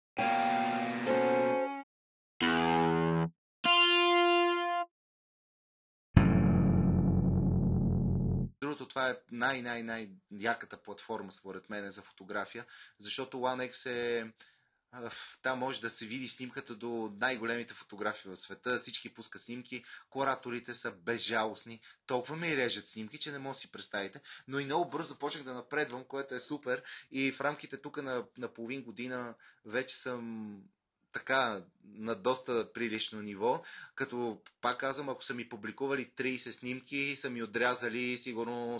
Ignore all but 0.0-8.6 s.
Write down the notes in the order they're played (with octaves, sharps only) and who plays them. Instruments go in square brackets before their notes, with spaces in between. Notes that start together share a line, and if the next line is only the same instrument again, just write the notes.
[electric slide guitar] B2 A#3 [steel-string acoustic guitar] C#5 G5 [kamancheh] F5
[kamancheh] C#4 [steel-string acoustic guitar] F#4 A4 [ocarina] C5
[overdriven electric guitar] E2
F4
[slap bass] F1 F#2 A2 E3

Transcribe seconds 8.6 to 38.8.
другото, това е най-най-най-яката платформа, според мен, за фотография, защото OneX е там може да се види снимката до най-големите фотографии в света. Всички пускат снимки. Кураторите са безжалостни. Толкова ме и режат снимки, че не може да си представите. Но и много бързо започнах да напредвам, което е супер. И в рамките тук на, на половин година вече съм така на доста прилично ниво, като пак казвам, ако са ми публикували 30 снимки, са ми отрязали сигурно